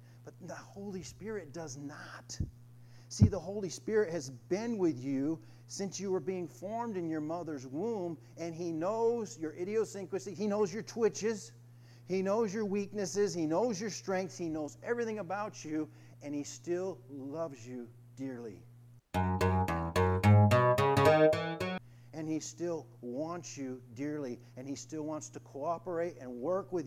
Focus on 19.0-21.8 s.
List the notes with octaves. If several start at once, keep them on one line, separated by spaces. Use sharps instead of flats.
F#2
F#2
E2
F#2
G#2
B2
C#3
C#3
D#3
E3
F#3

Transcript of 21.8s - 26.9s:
and He still wants you dearly, and He still wants to cooperate and work with